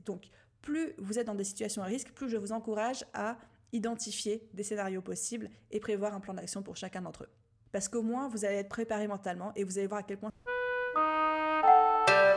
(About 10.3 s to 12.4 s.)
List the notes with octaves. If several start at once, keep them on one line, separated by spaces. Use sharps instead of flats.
B4
D#4 D#6
A4 F#5 G5
G3 G6 E7